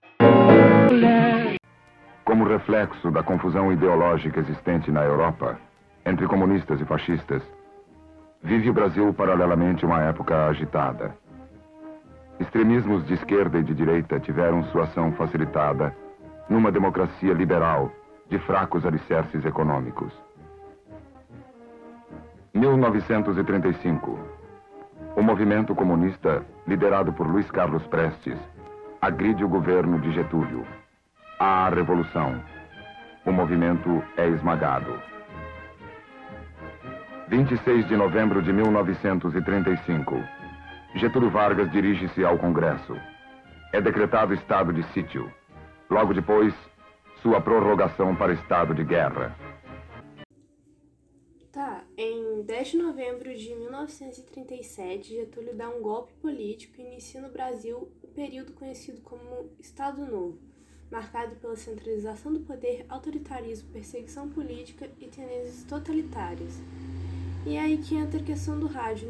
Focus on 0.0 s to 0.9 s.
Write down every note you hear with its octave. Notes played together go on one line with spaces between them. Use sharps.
A#2 G3 A#3 C#4
A2 E3 A3 C#4 E4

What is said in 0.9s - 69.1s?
olé. Como reflexo da confusão ideológica existente na Europa, entre comunistas e fascistas, vive o Brasil paralelamente uma época agitada. Extremismos de esquerda e de direita tiveram sua ação facilitada numa democracia liberal de fracos alicerces econômicos. 1935. O movimento comunista, liderado por Luiz Carlos Prestes, agride o governo de Getúlio. Há a revolução. O movimento é esmagado. 26 de novembro de 1935. Getúlio Vargas dirige-se ao Congresso. É decretado estado de sítio. Logo depois, sua prorrogação para estado de guerra. Tá, em 10 de novembro de 1937, Getúlio dá um golpe político e inicia no Brasil o período conhecido como Estado Novo, marcado pela centralização do poder, autoritarismo, perseguição política e tendências totalitárias. E aí que entra a questão do rádio,